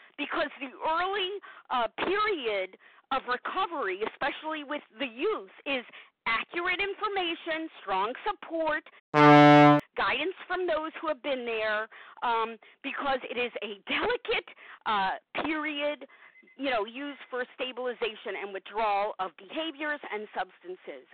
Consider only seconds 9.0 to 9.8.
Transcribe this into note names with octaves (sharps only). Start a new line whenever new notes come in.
D3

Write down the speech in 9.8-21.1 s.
guidance from those who have been there, um, because it is a delicate uh, period you know, used for stabilization and withdrawal of behaviors and substances.